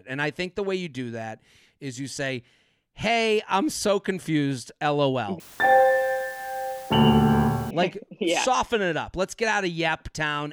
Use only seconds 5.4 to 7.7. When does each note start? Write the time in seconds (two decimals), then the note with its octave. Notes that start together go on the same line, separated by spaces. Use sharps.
5.60 C5 G5 A6
6.90 D#1 D2 A5 F7 F#7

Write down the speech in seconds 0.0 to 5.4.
And I think the way you do that is you say, Hey, I'm so confused, lol.